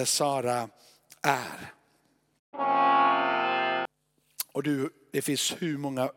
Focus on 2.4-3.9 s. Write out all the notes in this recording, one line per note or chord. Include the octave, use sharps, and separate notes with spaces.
C3 F3 A#3 C#4